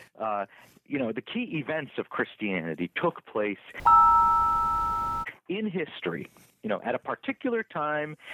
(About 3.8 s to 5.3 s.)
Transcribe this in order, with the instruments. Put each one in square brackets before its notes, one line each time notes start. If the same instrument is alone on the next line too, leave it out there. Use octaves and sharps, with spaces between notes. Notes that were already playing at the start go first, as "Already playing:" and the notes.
[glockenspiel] G#5 A#5 E6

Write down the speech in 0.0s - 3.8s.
uh, you know, the key events of Christianity took place